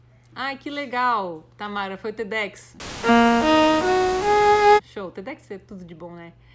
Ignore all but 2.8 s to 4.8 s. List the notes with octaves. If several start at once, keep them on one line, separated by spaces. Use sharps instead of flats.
A#3
D#4
F#4
G#4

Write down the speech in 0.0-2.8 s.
Ai, que legal, Tamara, foi TEDx.